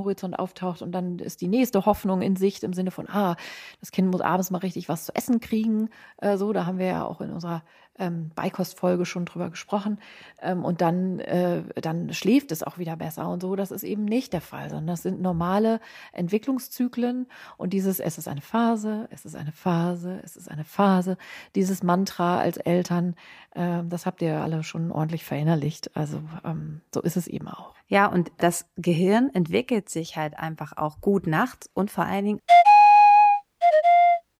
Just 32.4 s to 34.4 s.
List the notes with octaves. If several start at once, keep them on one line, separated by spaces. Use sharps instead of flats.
F5
G#5
F5
D#5
F5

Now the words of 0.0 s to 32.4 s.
Horizont auftaucht. Und dann ist die nächste Hoffnung in Sicht im Sinne von, ah, das Kind muss abends mal richtig was zu essen kriegen. Äh, so, da haben wir ja auch in unserer ähm, Beikostfolge schon drüber gesprochen. Ähm, und dann, äh, dann schläft es auch wieder besser und so. Das ist eben nicht der Fall, sondern das sind normale Entwicklungszyklen. Und dieses, es ist eine Phase, es ist eine Phase, es ist eine Phase. Dieses Mantra als Eltern, äh, das habt ihr alle schon ordentlich verinnerlicht. Also ähm, so ist es eben auch. Ja, und das Gehirn entwickelt sich halt einfach auch gut nachts und vor allen Dingen